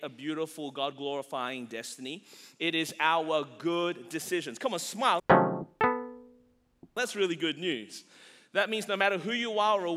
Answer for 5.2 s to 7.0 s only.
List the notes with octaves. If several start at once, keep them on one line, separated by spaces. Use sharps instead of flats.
C3 D#3 F3 F#3 A3 C#4
B3 A4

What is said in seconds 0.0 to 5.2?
a beautiful, God glorifying destiny, it is our good decisions. Come on, smile.